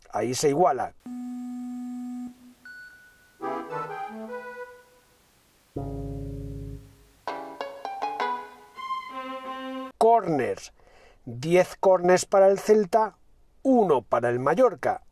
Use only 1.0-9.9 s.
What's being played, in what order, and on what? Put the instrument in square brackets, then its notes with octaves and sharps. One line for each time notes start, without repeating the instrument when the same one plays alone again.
[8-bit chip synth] B3
F#6
[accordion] C#3 B3 E4 G4 G#4
D3 D#3 A4 B4 A5 E6
G#4 G5
A3
B4
[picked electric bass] G#1 C#3
[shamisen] C#3 E3 G3
C#5
G5
D3 G#5
B3 G#4 B4
[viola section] C6
C4
C4